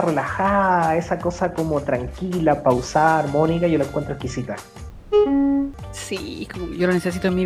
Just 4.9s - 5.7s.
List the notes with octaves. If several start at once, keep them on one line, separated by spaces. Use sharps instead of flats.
G#4
C#4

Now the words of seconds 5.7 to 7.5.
Sí, como yo lo necesito en mi